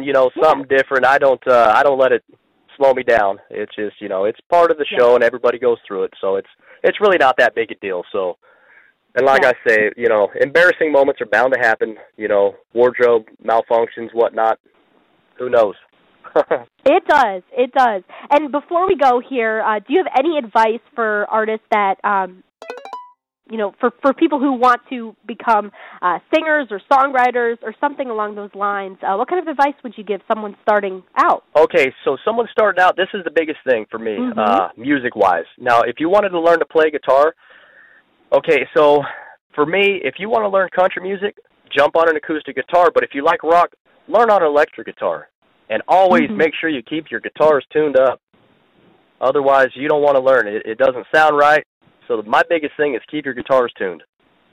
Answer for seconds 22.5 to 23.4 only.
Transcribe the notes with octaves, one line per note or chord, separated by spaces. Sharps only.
E5
B4
C#5
G5
B5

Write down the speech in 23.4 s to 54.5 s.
you know, for for people who want to become uh, singers or songwriters or something along those lines? Uh, what kind of advice would you give someone starting out? Okay, so someone starting out, this is the biggest thing for me, Mhm. uh, music wise. Now, if you wanted to learn to play guitar, okay, so for me, if you want to learn country music, jump on an acoustic guitar. But if you like rock, learn on an electric guitar. And always Mhm. make sure you keep your guitars tuned up. Otherwise, you don't want to learn. It, it doesn't sound right. So my biggest thing is keep your guitars tuned.